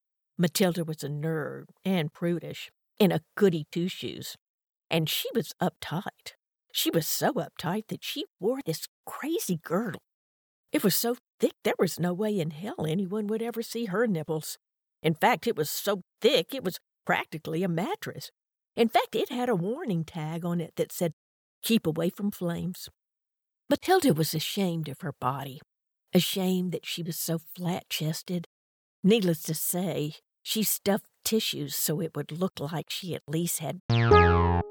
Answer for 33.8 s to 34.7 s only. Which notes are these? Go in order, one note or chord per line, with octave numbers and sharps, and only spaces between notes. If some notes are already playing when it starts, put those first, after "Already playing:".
A#2
F2 G#4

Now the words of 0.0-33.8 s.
Matilda was a nerd and prudish, in a goody two shoes, and she was uptight. She was so uptight that she wore this crazy girdle. It was so thick there was no way in hell anyone would ever see her nipples. In fact, it was so thick it was practically a mattress. In fact, it had a warning tag on it that said, Keep away from flames. Matilda was ashamed of her body, ashamed that she was so flat chested. Needless to say, she stuffed tissues so it would look like she at least had